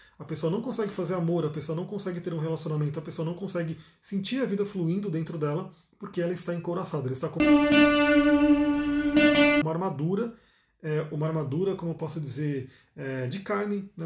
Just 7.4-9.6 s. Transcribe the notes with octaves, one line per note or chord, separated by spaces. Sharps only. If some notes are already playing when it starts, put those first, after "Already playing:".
Already playing: D4
D4
D4
D4